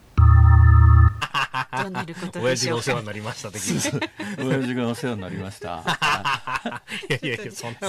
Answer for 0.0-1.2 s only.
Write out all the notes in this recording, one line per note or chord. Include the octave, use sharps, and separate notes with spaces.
D#2 A2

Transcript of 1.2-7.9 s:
どうなること親でしょうか父がお世話になりました的に。親父がお世話になりました。いやいやいや、そん